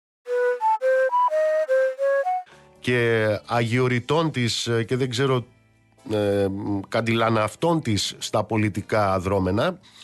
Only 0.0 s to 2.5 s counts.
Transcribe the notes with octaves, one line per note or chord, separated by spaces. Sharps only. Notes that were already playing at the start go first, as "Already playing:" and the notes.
B4
A5
C5
B5
D#5
C5
C#5
F#5